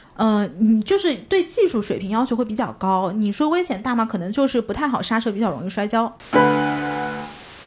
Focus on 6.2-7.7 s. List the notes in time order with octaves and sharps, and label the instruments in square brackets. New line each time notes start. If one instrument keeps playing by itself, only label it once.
[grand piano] D2 D3 B4 B5